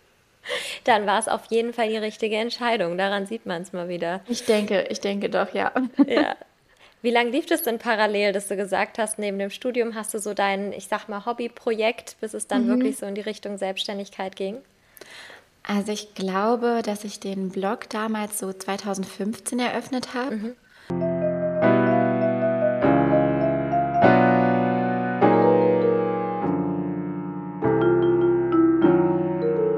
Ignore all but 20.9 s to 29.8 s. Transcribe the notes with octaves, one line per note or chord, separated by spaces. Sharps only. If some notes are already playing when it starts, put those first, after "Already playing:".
Already playing: F2 C3 F3
E5
D#5
D#5
D#5
B2 G3 B3 E4 E5
E5
F5
E5
E5
D#5
C#2 C#3 E3 D5
D#5
E5
F5
F5
B2 F#3 B3 D4 F4 E5
A#2 F#3 A#3 D#4 G#4 D5
A#4
B4
B4
A#4
F#2 D3 F3
C2 C3 E3 A4
F4
F4
F4
E4
F#2 D#3 F#3 F4
A#4
A4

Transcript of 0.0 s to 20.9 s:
Dann war es auf jeden Fall die richtige Entscheidung. Daran sieht man es mal wieder. Ich denke, ich denke doch, ja. ja. Wie lange lief das denn parallel, dass du gesagt hast, neben dem Studium hast du so dein, ich sag mal, Hobbyprojekt, bis es dann mhm. wirklich so in die Richtung Selbstständigkeit ging? Also ich glaube, dass ich den Blog damals so 2015 eröffnet habe mhm.